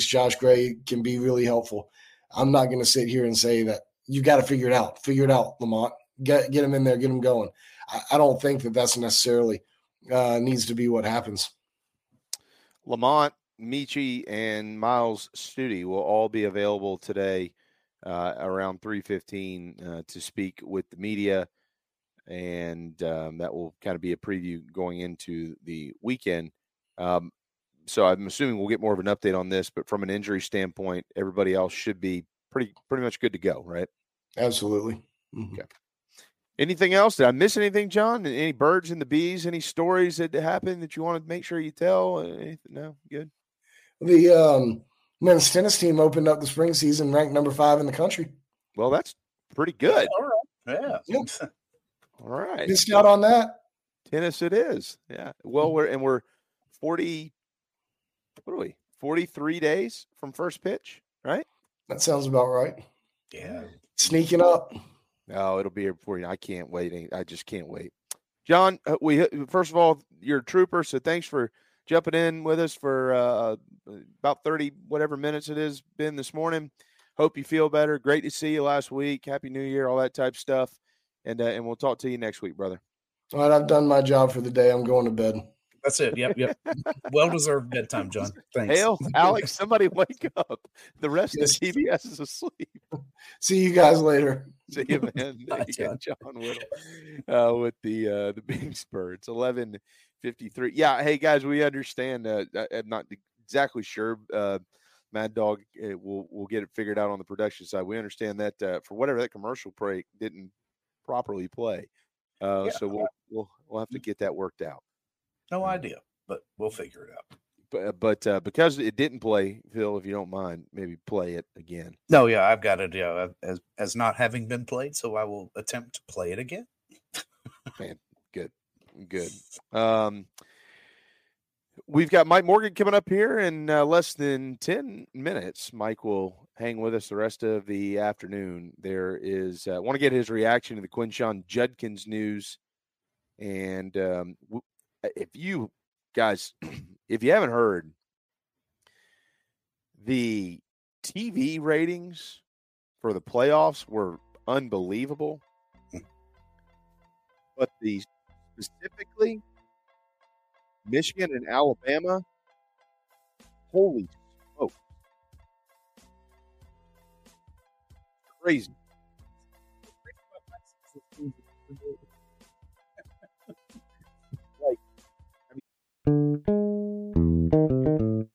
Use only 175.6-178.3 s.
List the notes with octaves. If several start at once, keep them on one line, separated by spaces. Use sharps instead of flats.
D3
G#3
E2
D#3
C3
D#3
A2